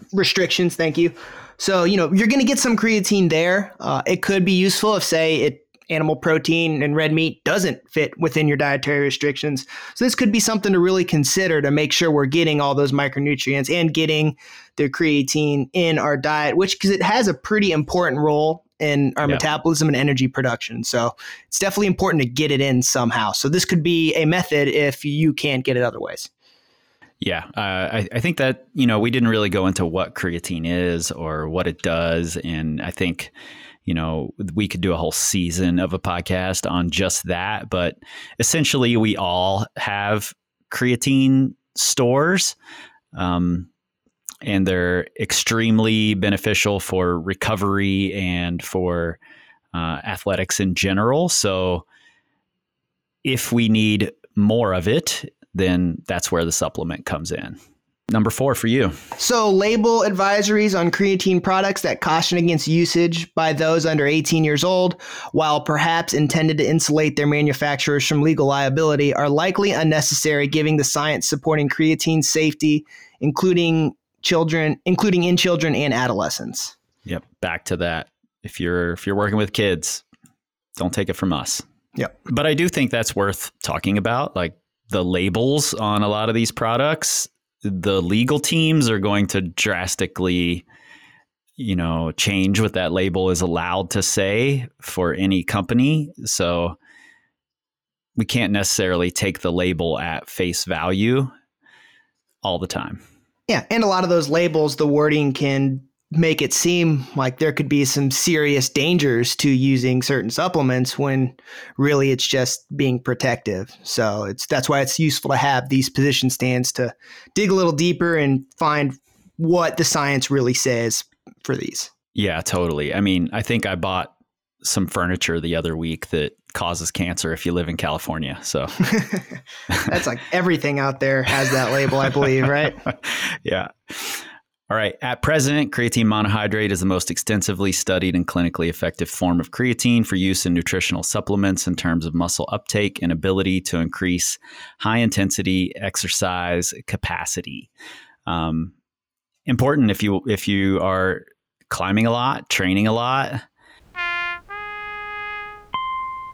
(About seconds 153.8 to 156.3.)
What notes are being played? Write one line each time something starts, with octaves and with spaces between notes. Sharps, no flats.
F4
G#4
C6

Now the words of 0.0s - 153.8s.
Uh, restrictions. Thank you. So you know you're going to get some creatine there. Uh, it could be useful if, say, it animal protein and red meat doesn't fit within your dietary restrictions. So this could be something to really consider to make sure we're getting all those micronutrients and getting the creatine in our diet, which because it has a pretty important role in our metabolism and energy production. So it's definitely important to get it in somehow. So this could be a method if you can't get it other ways. Yeah, uh, I, I, think that you know we didn't really go into what creatine is or what it does, and I think you know, we could do a whole season of a podcast on just that. But essentially, we all have creatine stores. Um, and they're extremely beneficial for recovery and for uh, athletics in general. So, if we need more of it, then that's where the supplement comes in. Number four for you. So, label advisories on creatine products that caution against usage by those under 18 years old, while perhaps intended to insulate their manufacturers from legal liability, are likely unnecessary given the science supporting creatine safety, including children, including in children and adolescents. Yep. Back to that. If you're if you're working with kids, don't take it from us. Yep. But I do think that's worth talking about. Like the labels on a lot of these products the legal teams are going to drastically you know change what that label is allowed to say for any company. So we can't necessarily take the label at face value all the time. Yeah and a lot of those labels the wording can make it seem like there could be some serious dangers to using certain supplements when really it's just being protective. So it's that's why it's useful to have these position stands to dig a little deeper and find what the science really says for these. Yeah, totally. I mean, I think I bought some furniture the other week that causes cancer if you live in California. So that's like everything out there has that label, I believe, right? yeah. All right. At present, creatine monohydrate is the most extensively studied and clinically effective form of creatine for use in nutritional supplements in terms of muscle uptake and ability to increase high intensity exercise capacity. Um, important if you if you are climbing a lot, training a lot.